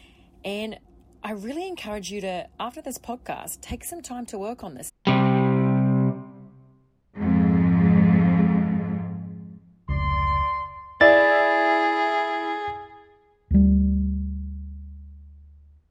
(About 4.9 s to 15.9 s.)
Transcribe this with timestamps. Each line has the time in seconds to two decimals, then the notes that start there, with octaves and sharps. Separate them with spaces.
5.07 C3 G3
7.15 F2 G#2
9.89 F1 C#2 D5 C6
11.01 E4 G#4 D5 E5 A6
13.51 D2 G3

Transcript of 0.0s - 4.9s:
And I really encourage you to, after this podcast, take some time to work on this